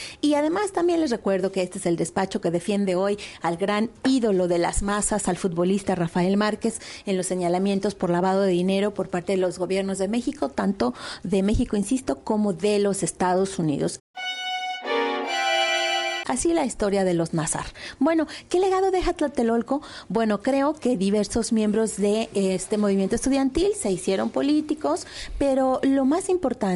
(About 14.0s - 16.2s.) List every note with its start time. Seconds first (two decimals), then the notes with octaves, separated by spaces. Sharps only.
14.17 F#5
14.84 B3 C#4 F#4 G#4 A#4 D5
15.25 F4 E5 F5 G5 F#6 D7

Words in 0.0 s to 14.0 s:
Y además también les recuerdo que este es el despacho que defiende hoy al gran ídolo de las masas, al futbolista Rafael Márquez, en los señalamientos por lavado de dinero por parte de los gobiernos de México, tanto de México, insisto, como de los Estados Unidos.